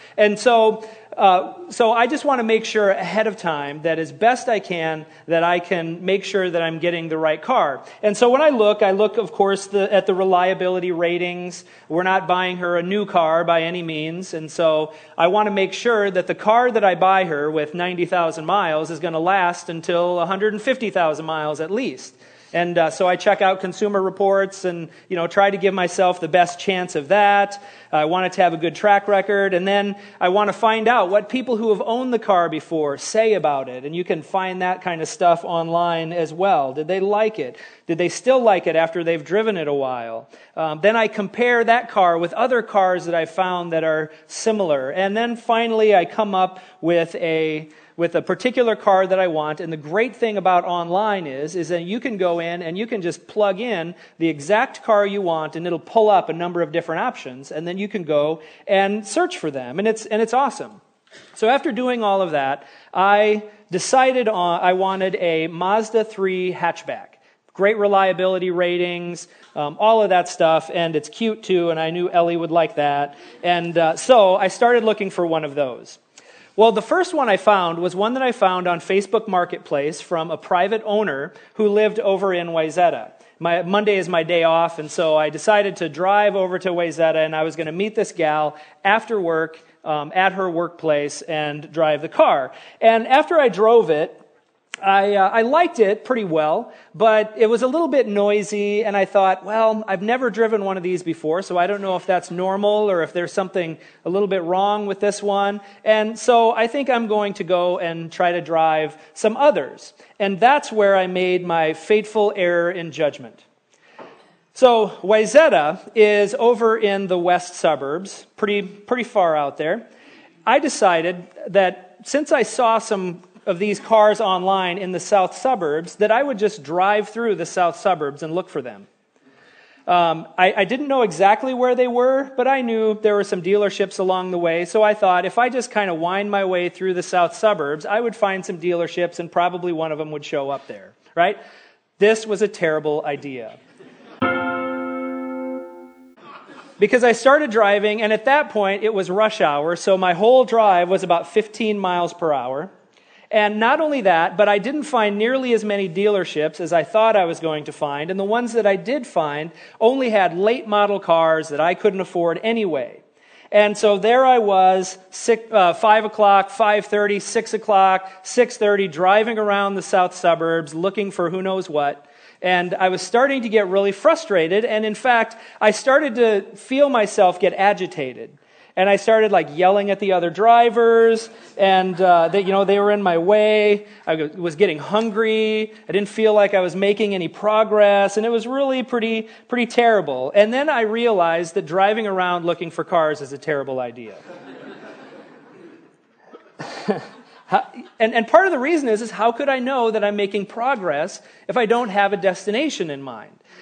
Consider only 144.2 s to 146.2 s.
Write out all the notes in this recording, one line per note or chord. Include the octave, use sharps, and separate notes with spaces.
C4 F4 A4 F5